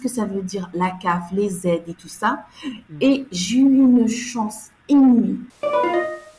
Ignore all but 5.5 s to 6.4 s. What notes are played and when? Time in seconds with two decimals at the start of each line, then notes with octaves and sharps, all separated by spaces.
5.63 D5
5.73 B4
5.83 F4
5.94 D#5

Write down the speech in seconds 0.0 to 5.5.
que ça veut dire la CAF, les aides et tout ça. Mm. Et j'ai eu une chance inouïe,